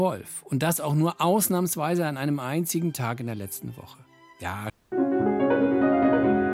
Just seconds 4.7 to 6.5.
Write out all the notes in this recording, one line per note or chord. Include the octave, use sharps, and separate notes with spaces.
F#4
C#4 F4
F#4
G#2
G#4
C#4 C#5
B4
C#4 A#4
F#4
C#4 D#5
F5
C#4 D#5
B4
G#2 F#4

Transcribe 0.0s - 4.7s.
Wolf. Und das auch nur ausnahmsweise an einem einzigen Tag in der letzten Woche. Ja,